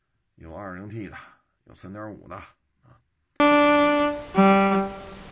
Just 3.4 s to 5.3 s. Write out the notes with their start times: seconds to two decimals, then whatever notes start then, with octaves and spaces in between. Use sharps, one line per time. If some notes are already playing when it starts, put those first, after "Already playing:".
Already playing: D4
4.35 G3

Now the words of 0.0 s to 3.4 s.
有 2.0T 的，有3.5的啊，